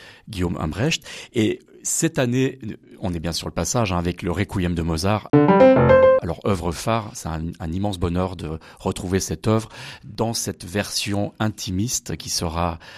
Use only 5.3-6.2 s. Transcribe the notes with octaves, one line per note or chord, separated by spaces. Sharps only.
D3
G3
C4
F1
C5
C5